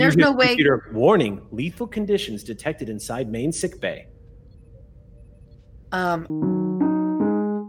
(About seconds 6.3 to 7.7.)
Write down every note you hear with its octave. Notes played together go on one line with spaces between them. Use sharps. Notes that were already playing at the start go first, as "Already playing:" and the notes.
Already playing: D#3
F#3
D#4
G#3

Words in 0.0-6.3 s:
there's no way- computer warning: lethal conditions detected inside main sick bay. Um,